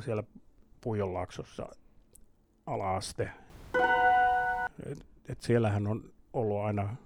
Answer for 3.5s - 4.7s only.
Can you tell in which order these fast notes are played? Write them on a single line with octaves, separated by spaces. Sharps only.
B4 F#5 A#5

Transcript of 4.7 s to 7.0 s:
että et siellähän on ollut aina